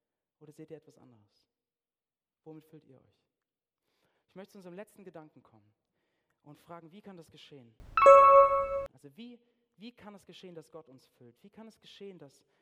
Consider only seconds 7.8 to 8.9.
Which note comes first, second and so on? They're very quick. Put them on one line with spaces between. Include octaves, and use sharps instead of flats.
E6 C#6 C#5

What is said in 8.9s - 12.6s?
Also wie, wie kann es geschehen, dass Gott uns füllt? Wie kann es geschehen, dass,